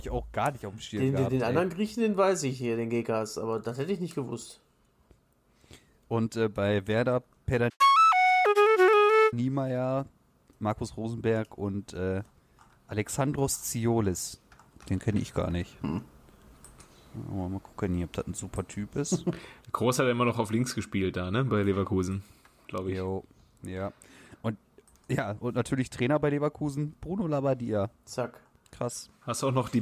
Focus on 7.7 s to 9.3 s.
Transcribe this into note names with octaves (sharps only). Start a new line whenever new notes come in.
C#6
E6
F#5
G#4
G#4
A4
F#4
A4
G#4
A4